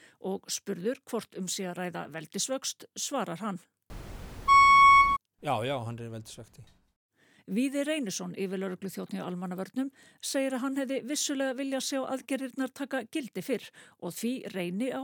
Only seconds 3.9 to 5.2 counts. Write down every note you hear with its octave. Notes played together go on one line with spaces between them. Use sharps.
C#6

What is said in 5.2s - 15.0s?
Já, já, hann er veldisvöxti. Víði Reynisson, yfirlauruglu þjóttni á almannavörnum, segir að hann hefði vissulega vilja sjá aðgerðirnar taka gildi fyrr og því reyni á